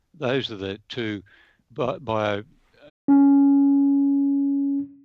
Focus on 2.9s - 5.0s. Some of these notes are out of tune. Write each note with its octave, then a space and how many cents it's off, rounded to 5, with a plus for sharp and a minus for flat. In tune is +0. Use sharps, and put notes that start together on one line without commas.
C#4 +10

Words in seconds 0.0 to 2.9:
Those are the two bio uh,